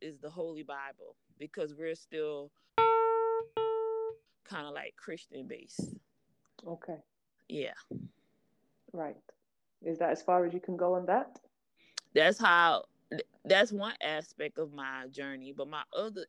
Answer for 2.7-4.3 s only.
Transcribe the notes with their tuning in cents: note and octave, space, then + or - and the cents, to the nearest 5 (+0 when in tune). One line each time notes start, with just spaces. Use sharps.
A4 +45
A4 +20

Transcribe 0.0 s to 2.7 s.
is the Holy Bible because we're still